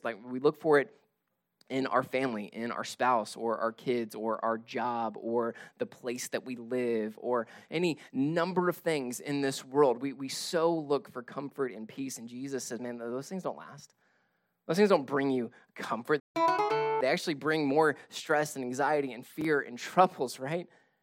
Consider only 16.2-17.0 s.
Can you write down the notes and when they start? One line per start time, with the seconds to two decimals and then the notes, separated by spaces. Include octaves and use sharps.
16.36 E4
16.48 F#4
16.59 G#4
16.70 D3 A4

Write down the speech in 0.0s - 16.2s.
Like we look for it in our family, in our spouse, or our kids, or our job, or the place that we live, or any number of things in this world. We, we so look for comfort and peace. And Jesus says, man, those things don't last. Those things don't bring you comfort.